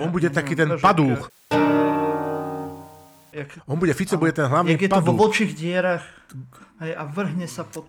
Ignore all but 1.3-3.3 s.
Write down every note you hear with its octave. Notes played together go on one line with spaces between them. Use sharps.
F#2 D#3 D4